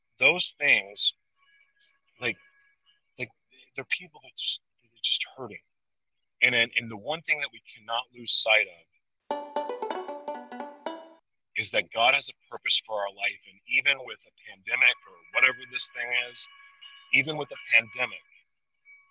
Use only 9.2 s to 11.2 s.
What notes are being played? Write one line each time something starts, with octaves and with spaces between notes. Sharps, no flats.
D4
D4
B4
A4
E4
F#4
D4
D4
B3
B3
D4
E4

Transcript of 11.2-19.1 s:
is that God has a purpose for our life. And even with a pandemic or whatever this thing is, even with a pandemic,